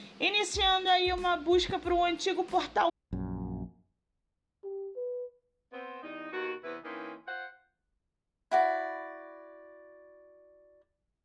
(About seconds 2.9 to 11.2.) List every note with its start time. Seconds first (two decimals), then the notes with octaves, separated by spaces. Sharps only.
3.13 A#1 F#2
4.64 G4
4.96 B4
5.73 B3 C4
6.03 E2 G3 D#4
6.32 D#2 B2 F#4
6.64 E2 C3 E4 B4
6.84 E3 A#3 C4 C#4 D#4
7.27 F4 C5 F#5
8.51 E4 F#4 D5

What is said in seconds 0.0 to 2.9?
iniciando aí uma busca por um antigo portal